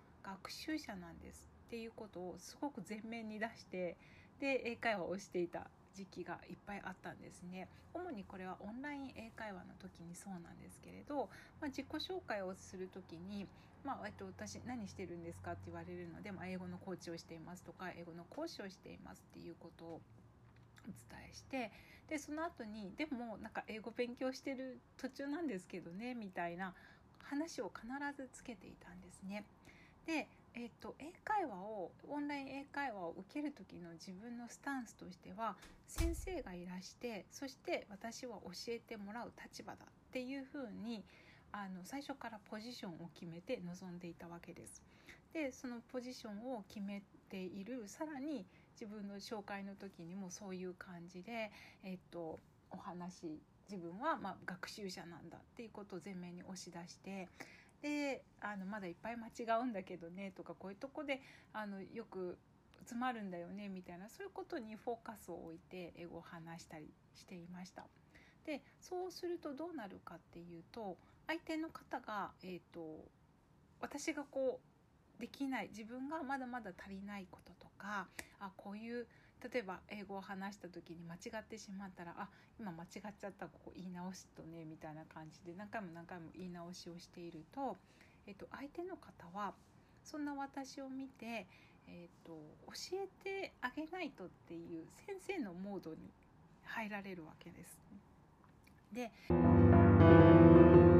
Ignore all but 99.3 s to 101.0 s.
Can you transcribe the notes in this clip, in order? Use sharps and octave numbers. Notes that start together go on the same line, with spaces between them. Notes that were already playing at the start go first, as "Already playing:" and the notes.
Already playing: E2 F3
G2
G2
E3
F3
E3
E2
G2 F3
F3